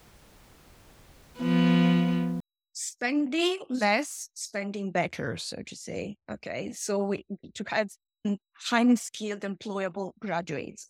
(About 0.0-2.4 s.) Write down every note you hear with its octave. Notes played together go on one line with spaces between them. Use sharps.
F3 B3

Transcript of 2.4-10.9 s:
spending less, spending better, so to say. Okay, so we to have highly skilled, employable graduates.